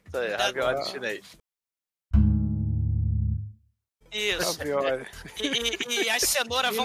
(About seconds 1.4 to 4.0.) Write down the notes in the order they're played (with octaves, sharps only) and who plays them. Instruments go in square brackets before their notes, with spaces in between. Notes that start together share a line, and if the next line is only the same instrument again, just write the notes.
[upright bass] D2 G#2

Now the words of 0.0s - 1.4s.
Isso aí, Da- ravioli chinês.